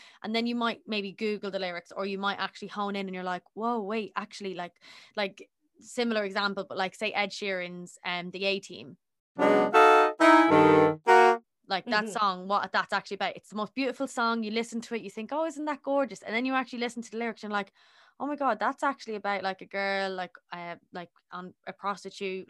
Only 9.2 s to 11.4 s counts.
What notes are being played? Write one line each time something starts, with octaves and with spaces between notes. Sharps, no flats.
C#3 F#3 G#3 B3 D4
D#4 F#4 A4 D#5 F5
D#4 E4 G#5
G2 D#3 A4
A#3 F#4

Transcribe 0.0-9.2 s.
And then you might maybe google the lyrics or you might actually hone in and you're like whoa wait actually like like similar example but like say ed sheeran's um the a team